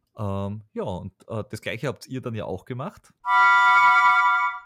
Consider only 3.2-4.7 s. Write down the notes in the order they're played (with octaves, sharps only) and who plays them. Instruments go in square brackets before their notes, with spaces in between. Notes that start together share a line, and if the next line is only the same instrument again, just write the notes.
[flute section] F#5 B5 D6 F6